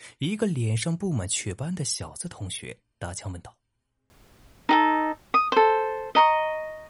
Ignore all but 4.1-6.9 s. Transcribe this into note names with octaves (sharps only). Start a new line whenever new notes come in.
D#4 G#4 A4
D#6
A4 C5
D#5 A#5 C#6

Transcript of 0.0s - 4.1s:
一个脸上布满雀斑的小子同学搭腔问道